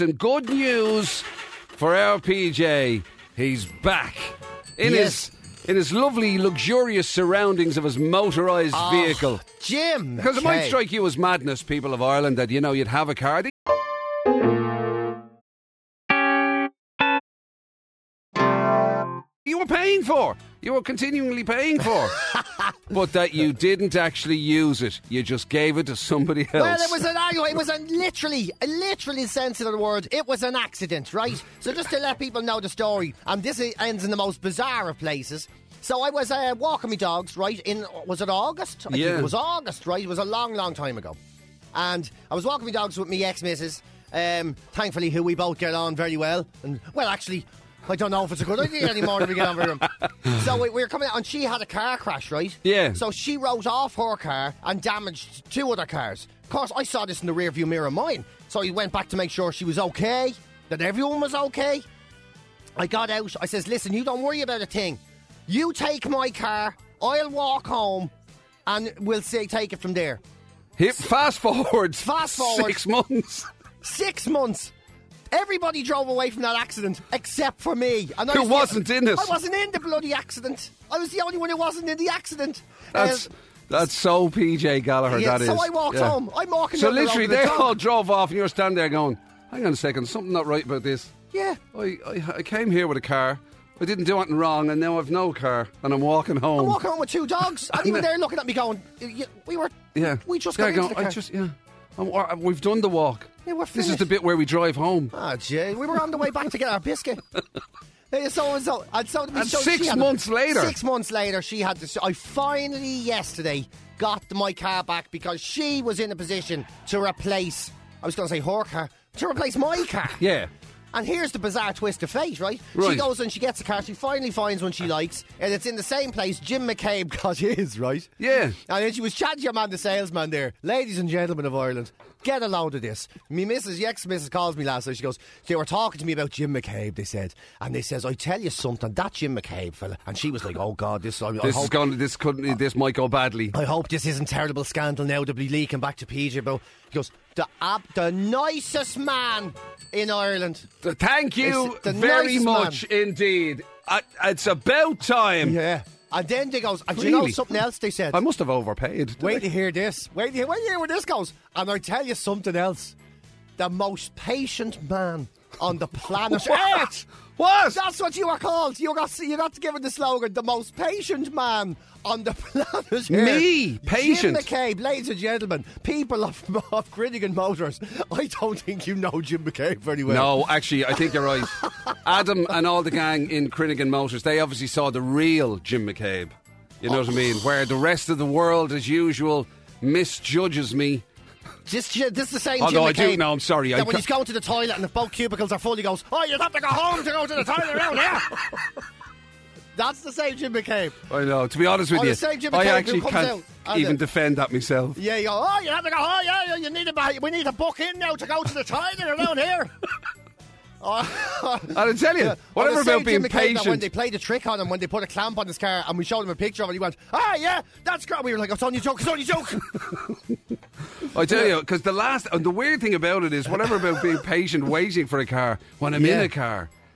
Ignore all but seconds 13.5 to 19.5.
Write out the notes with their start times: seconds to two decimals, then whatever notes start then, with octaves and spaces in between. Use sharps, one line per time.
13.66 D5 C6
14.25 B3 C4 G#4
14.41 A#2 A3
16.10 C#4 G4
17.00 C#4 B4 A5
18.36 C3 F3 G3 A3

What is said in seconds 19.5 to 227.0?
you were paying for, you were continually paying for, but that you didn't actually use it. You just gave it to somebody else. Well, it was an it was a literally, a literally sense of the word. It was an accident, right? So just to let people know the story, and this ends in the most bizarre of places. So I was uh, walking my dogs, right? In was it August? I Yeah. think it was August, right? It was a long, long time ago, and I was walking my dogs with my ex-missus. Um, thankfully, who we both get on very well, and well, actually. I don't know if it's a good idea anymore to we get on very well. So we, we were coming out, and she had a car crash, right? Yeah. So she wrote off her car and damaged two other cars. Of course, I saw this in the rearview mirror of mine. So he went back to make sure she was okay, that everyone was okay. I got out. I says, listen, you don't worry about a thing. You take my car, I'll walk home, and we'll say take it from there. Hit, fast forward. Fast forward. Six months. Six months. Everybody drove away from that accident except for me. And I Who was wasn't in it? I wasn't in the bloody accident. I was the only one who wasn't in the accident. That's Uh, that's so PJ Gallagher. Yeah, that so is. I walked Yeah. home. I'm walking So down the literally, they dog. all drove off, and you're standing there going, "Hang on a second, something not right about this." Yeah. I, I, I came here with a car. I didn't do anything wrong, and now I've no car, and I'm walking home. I'm walking home with two dogs, and even they're looking at me going, "We were, Yeah, we just yeah, got into go, the I just, yeah. I'm, or- we've done the walk. Yeah, this is the bit where we drive home. Ah, gee, we were on the way back to get our biscuit. So and so, and so, And so six months later. Six months later, she had to. I finally yesterday got my car back because she was in a position to replace. I was going to say her car to replace my car. Yeah. And here's the bizarre twist of fate, right? She goes and she gets a car. She finally finds one she likes, and it's in the same place Jim McCabe got his, right? Yeah. And then she was chatting to your man, the salesman there. Ladies and gentlemen of Ireland, get a load of this. Me missus, the ex-missus calls me last night. She goes, they were talking to me about Jim McCabe, they said. And they says, I tell you something, that Jim McCabe fella. And she was like, oh God, this, I, I This is hope, going. This couldn't This might go badly. I hope this isn't terrible scandal now to be leaking back to PJ about. He goes, the, ab- the nicest man in Ireland. Thank you It's the very nicest much indeed. I, it's about time. Yeah. And then they goes, and do you know Really? something else they said? I must have overpaid. Wait I? to hear this. Wait to hear, wait to hear where this goes. And I tell you something else. The most patient man on the planet What? Earth. What? That's what you are called. You got you got to give it the slogan: the most patient man on the planet. Earth. Me? Patient? Jim McCabe, ladies and gentlemen, people of, of Crinnigan Motors. I don't think you know Jim McCabe very well. No, actually, I think you're right. Adam and all the gang in Crinnigan Motors, they obviously saw the real Jim McCabe. You know what I mean? Where the rest of the world, as usual, misjudges me. Just, this is the same Although Jim I do- no, I'm sorry, I when ca- he's going to the toilet and the both cubicles are full, he goes, "Oh, you'd have to go home to go to the toilet around here." That's the same Jim McCabe. I know. To be honest with Oh, you, the same Jim I actually can't out even defend that myself. Yeah, you go, oh, you have to go, oh, yeah, yeah, you need a, we need a book in now to go to the toilet around here. oh, I'll tell you, yeah. whatever about being McCabe When they played a trick on him, when they put a clamp on his car and we showed him a picture of it, he went, ah, yeah, that's great. We were like, it's only a joke, it's only a joke. I tell you, because the last, and the weird thing about it is, whatever about being patient, waiting for a car when I'm in a car.